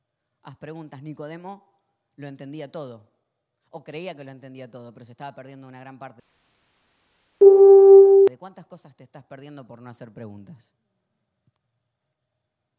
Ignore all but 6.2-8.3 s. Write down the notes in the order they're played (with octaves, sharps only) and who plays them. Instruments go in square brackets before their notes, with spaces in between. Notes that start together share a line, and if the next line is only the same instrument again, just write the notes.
[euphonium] G4